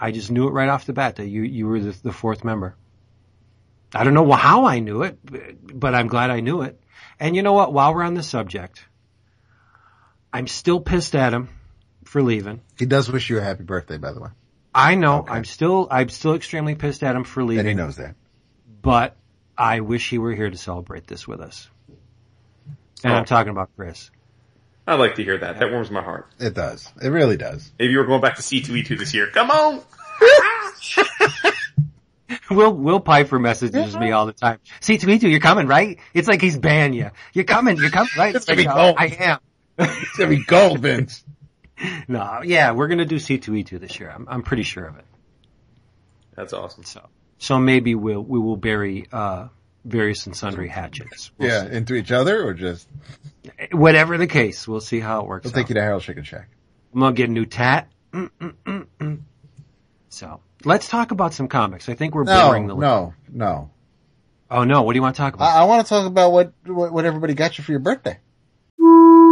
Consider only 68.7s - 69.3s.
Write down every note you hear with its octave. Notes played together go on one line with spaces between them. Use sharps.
E4